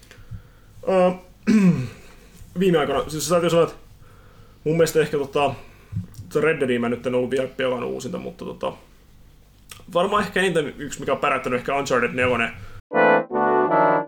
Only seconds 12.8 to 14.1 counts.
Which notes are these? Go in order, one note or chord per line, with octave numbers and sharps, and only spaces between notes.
E3 A3 A#3 C4 D4 B4
D2 A3 B3 D4 F#4
D#3 F3 F#3 D4 E4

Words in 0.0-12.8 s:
Öö, viime aikoina, siis täytyy sanoa, että mun mielestä ehkä tota Red Deadia mä nyt en ollut vielä pelannut uusinta, mutta tota, varmaan ehkä eniten yksi, mikä on päräyttänyt ehkä Uncharted 4